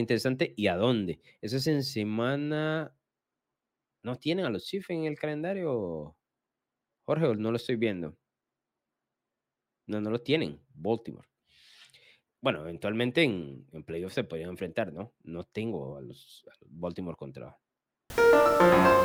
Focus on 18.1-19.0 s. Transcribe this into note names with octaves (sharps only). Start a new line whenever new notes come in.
A#4
D4
E6
F3
F#2
C5